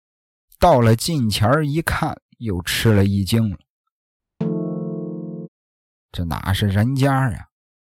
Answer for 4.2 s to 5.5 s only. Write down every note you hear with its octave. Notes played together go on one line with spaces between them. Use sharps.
D#3 F3 A3